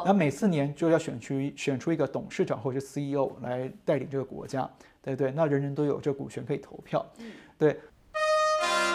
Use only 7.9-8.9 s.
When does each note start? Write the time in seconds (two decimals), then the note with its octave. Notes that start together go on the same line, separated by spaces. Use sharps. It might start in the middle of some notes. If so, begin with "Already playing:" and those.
8.16 D#5
8.59 G3 C4 F4